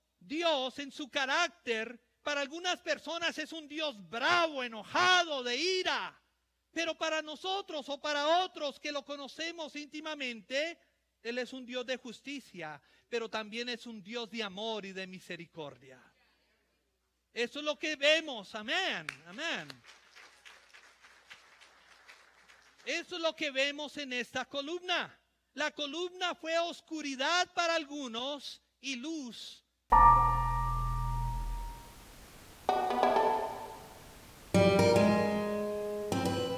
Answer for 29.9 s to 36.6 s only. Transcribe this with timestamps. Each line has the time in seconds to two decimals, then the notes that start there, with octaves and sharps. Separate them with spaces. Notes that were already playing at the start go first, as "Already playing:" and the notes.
29.92 E1 A5 A#5 D6
32.69 F#4
32.90 B3
33.03 E4
33.16 A4
34.54 G3
34.79 A#4
34.96 G#3
36.12 C4
36.25 B4